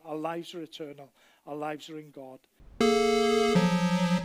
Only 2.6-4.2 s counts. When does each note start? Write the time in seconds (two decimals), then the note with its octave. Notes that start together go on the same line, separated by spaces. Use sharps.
2.81 A#3 G#4 A4
3.55 F3 F#3